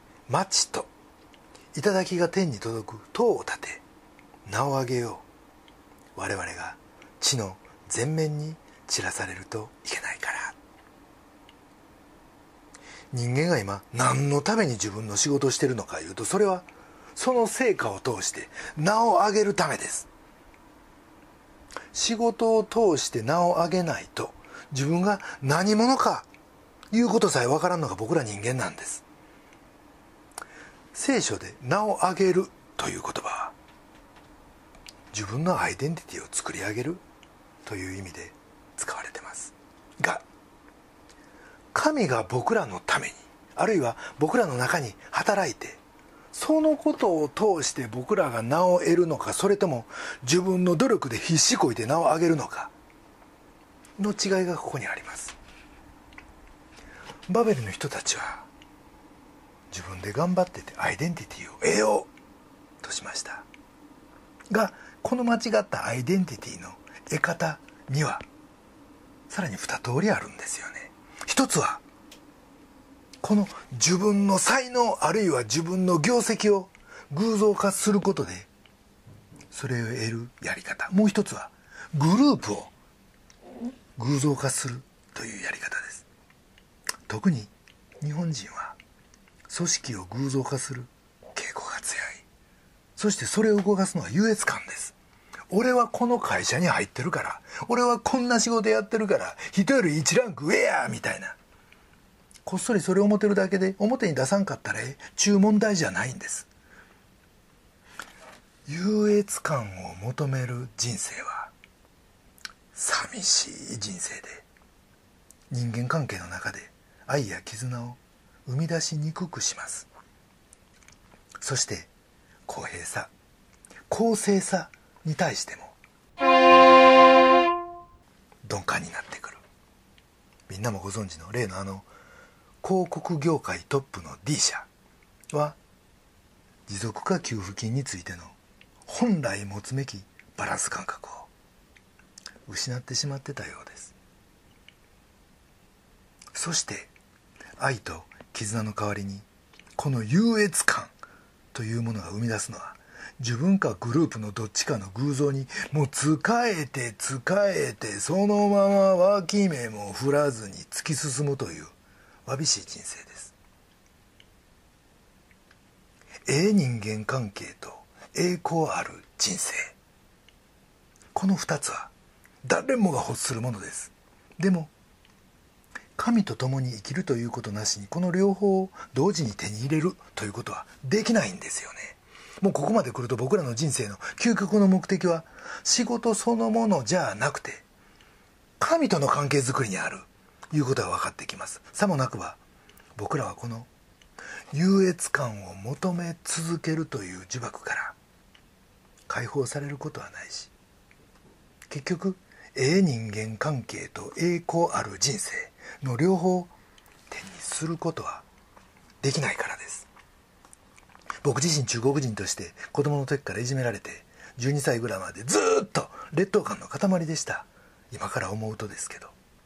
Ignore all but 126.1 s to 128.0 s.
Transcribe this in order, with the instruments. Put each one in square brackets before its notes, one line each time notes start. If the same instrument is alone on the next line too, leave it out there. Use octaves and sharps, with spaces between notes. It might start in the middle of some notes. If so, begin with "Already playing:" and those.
[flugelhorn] C4 [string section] F4